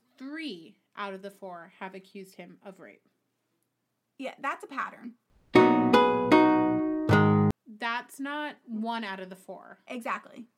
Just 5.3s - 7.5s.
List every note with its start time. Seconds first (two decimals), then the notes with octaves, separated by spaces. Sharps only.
5.55 B1 A#2 F#3 B3 D#4 F#4
5.93 G#4 B4
6.32 D#4 F#4
7.09 G#2 D#3 G#3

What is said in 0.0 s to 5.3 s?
3 out of the 4 have accused him of rape. yeah, that's a pattern.